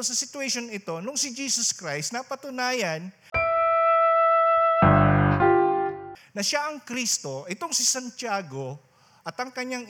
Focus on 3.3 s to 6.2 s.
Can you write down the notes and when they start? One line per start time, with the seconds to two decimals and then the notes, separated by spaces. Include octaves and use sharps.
3.34 E5 D7
4.82 G1 G2
5.40 F4 G4